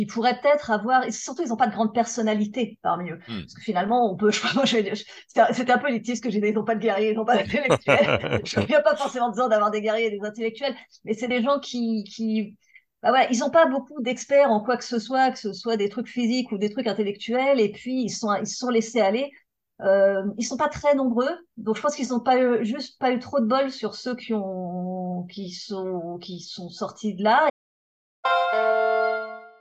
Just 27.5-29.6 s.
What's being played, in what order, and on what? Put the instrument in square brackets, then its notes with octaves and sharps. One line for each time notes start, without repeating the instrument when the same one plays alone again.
[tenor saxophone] C5 [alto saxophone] F5
[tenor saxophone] A3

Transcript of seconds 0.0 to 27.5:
ils pourraient peut-être avoir, et surtout ils n'ont pas de grande personnalité parmi eux, hmm. parce que finalement on peut, je, moi, c'était un peu élitiste que j'ai dit, ils n'ont pas de guerriers, ils n'ont pas d'intellectuels. je a pas forcément besoin d'avoir des guerriers et des intellectuels, mais c'est des gens qui, qui, bah ouais, ils n'ont pas beaucoup d'experts en quoi que ce soit, que ce soit des trucs physiques ou des trucs intellectuels, et puis ils sont, ils se sont laissés aller euh, ils sont pas très nombreux, donc je pense qu'ils n'ont pas eu, juste pas eu trop de bol sur ceux qui ont, qui sont, qui sont sortis de là.